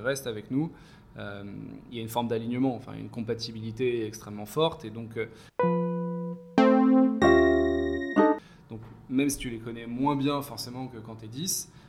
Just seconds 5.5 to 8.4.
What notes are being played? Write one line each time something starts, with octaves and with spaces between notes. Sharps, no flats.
F3 B4
A3 C4
D#2 C#4 F4 G4 E5 A#6
D4 D#4 A4